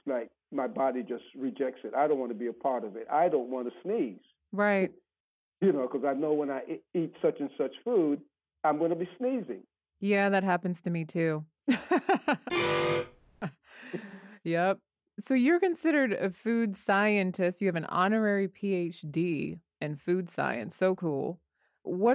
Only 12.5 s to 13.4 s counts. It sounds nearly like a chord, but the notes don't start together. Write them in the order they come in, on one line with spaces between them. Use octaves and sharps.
F4 G4 B4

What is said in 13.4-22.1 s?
Yep. So you're considered a food scientist. You have an honorary PhD in food science. So cool. What